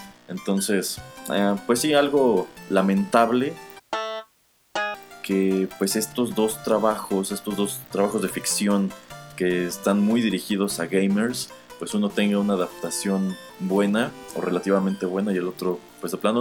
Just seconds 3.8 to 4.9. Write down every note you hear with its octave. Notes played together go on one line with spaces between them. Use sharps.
A3 A4
G#3 G#4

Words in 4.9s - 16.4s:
que pues estos dos trabajos, estos dos trabajos de ficción que están muy dirigidos a gamers, pues uno tenga una adaptación buena o relativamente buena y el otro pues de plano